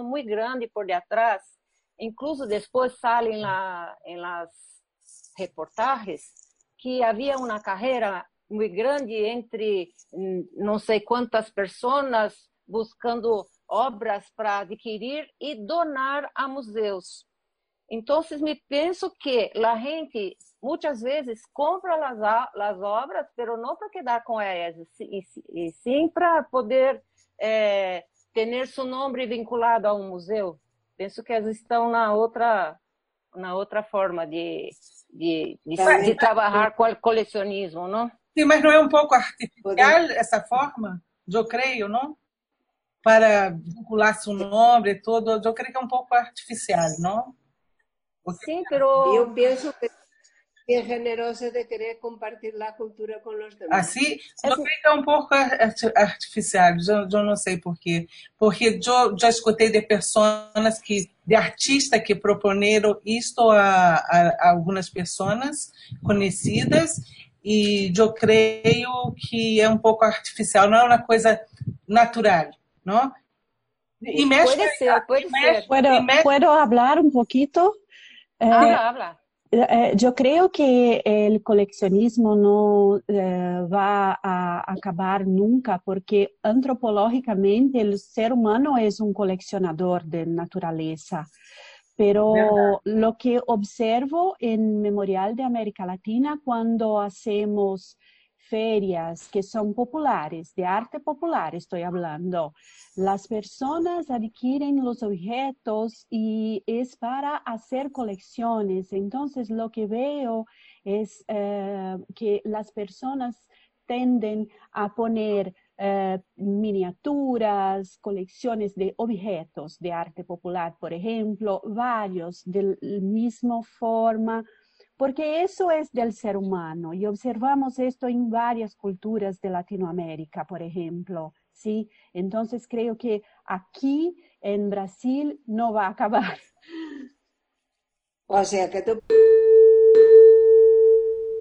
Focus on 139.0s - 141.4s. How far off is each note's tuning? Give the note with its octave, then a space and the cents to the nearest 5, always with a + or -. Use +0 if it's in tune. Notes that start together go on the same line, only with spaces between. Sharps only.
A4 +20
A4 +25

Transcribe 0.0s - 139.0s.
muito grande por detrás. Incluso depois saem lá em las reportagens que havia uma carreira muito grande entre não sei quantas pessoas buscando obras para adquirir e donar a museus. Então, me penso que a gente muitas vezes compra as, as obras, mas não para quedar com elas, e, sim para poder é, ter seu nome vinculado a um museu. Penso que elas estão na outra na outra forma de, de, de, de trabalhar com o colecionismo, não? Sim, mas não é um pouco artificial essa forma? Eu creio, não? Para vincular seu nome e tudo, eu creio que é um pouco artificial, não? Sí, pero... Yo pienso que es generoso de querer compartir la cultura con los demás. Assim, eu creio que é um pouco artificial, eu, eu não sei porquê. Porque eu já escutei de pessoas que, de artistas que proponeram isto a, a, a algumas pessoas conhecidas e eu creio que é um pouco artificial, não é uma coisa natural, não? Y México, puede ser, puede ser. ¿Puedo, ¿Puedo hablar un poquito? habla, habla. Yo creo que el coleccionismo no va a acabar nunca porque antropológicamente el ser humano es un coleccionador de naturaleza. Pero lo que observo en Memorial de América Latina cuando hacemos ferias que son populares, de arte popular estoy hablando, las personas adquieren los objetos y es para hacer colecciones. Entonces lo que veo es eh, que las personas tenden a poner eh, miniaturas, colecciones de objetos de arte popular, por ejemplo, varios del mismo forma, porque eso es del ser humano y observamos esto en varias culturas de Latinoamérica, por ejemplo, ¿sí? Entonces creo que aquí en Brasil no va a acabar. O sea, que tú